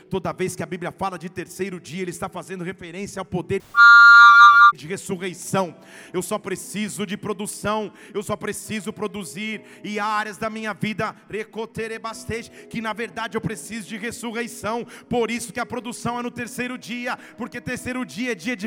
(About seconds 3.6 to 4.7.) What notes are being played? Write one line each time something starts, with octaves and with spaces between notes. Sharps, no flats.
D6 F6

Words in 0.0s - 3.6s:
Toda vez que a Bíblia fala de terceiro dia, ele está fazendo referência ao poder